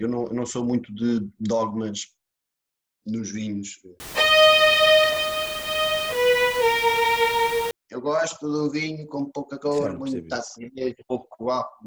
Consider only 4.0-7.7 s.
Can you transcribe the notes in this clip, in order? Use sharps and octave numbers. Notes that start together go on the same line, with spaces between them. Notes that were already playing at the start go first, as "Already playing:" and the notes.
D#5
D#5
D#5
B4
A#4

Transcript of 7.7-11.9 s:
Eu gosto do vinho com pouca cor, muita acidez, pouco álcool.